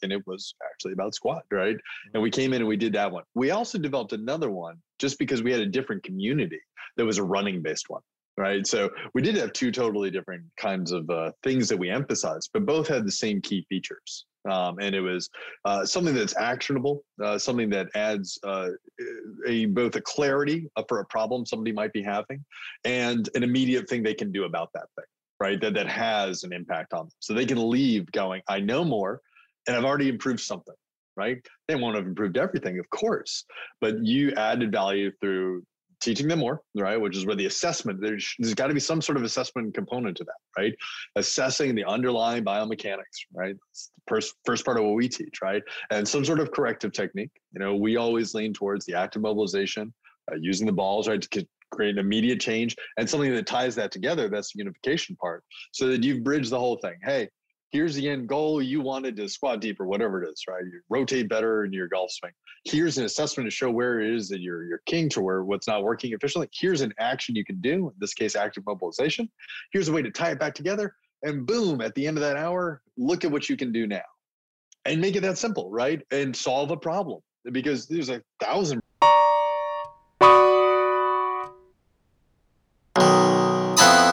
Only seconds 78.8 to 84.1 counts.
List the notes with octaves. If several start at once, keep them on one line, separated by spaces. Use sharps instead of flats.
D5 A#5 C#6
F#4 D5 B5 C#6 D#6
B1 D#3
F2 B3 E4 A5 B5 D#6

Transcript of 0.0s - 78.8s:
and it was actually about squat, right? And we came in and we did that one. We also developed another one just because we had a different community that was a running based one. Right. So we did have two totally different kinds of uh, things that we emphasized, but both had the same key features. Um, and it was uh, something that's actionable, uh, something that adds uh, a both a clarity for a problem somebody might be having, and an immediate thing they can do about that thing, right? That that has an impact on them, so they can leave going, "I know more, and I've already improved something." Right? They won't have improved everything, of course, but you added value through teaching them more, right? Which is where the assessment, there's, there's got to be some sort of assessment component to that, right? Assessing the underlying biomechanics, right? First, first part of what we teach, right? And some sort of corrective technique. You know, we always lean towards the active mobilization, uh, using the balls, right, to create an immediate change and something that ties that together. That's the unification part. So that you've bridged the whole thing. Hey, here's the end goal. You wanted to squat deeper, whatever it is, right? You rotate better in your golf swing. Here's an assessment to show where it is that you're you're kinked or where what's not working efficiently. Here's an action you can do. In this case, active mobilization. Here's a way to tie it back together. And boom, at the end of that hour, look at what you can do now. And make it that simple, right? And solve a problem. Because there's a thousand